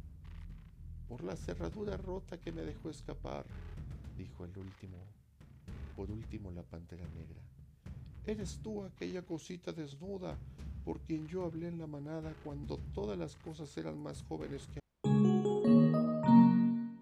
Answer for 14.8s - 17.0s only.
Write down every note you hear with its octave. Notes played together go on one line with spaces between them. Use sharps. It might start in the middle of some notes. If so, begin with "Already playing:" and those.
C#3 G#3 G#4
F#4
G#4
D#3 A#3 C#5
D#5
C#3 F#3 A#3 A#5